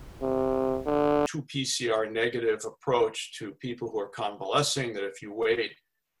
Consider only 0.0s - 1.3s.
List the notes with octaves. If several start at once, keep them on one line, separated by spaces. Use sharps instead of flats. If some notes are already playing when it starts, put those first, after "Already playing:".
C3
D3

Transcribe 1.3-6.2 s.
two PCR negative approach to people who are convalescing, that if you wait